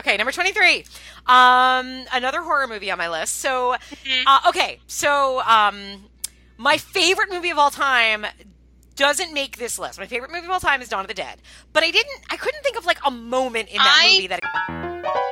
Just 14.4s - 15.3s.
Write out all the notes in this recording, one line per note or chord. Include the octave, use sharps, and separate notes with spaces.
A5 F6 G#6 D7
A5 A#5 E6 F#6 G#6
E2
F4
D5 D#5 F#5 A#5 C#6
B4 C#5 F#5 G5 B5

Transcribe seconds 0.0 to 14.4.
Okay, number 23. Um, another horror movie on my list. So, uh, okay, so um, my favorite movie of all time doesn't make this list. My favorite movie of all time is Dawn of the Dead. But I didn't, I couldn't think of like a moment in that I movie that